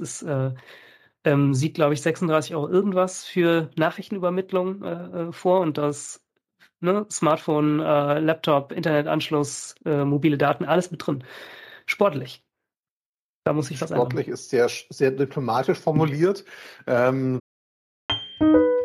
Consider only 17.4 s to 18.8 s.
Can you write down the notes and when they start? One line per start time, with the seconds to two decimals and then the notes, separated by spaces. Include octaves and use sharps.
18.10 G7
18.41 D#4
18.54 B4